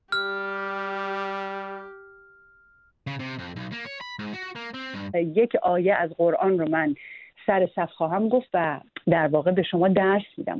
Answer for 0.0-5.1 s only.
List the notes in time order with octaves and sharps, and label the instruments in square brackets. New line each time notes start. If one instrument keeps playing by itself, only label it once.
[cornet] G3 [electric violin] G4 [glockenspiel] F6
[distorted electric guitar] C#3
C3
F2
B1
A#3
C#5
B5
G#2
F#4
A#3
C4
G2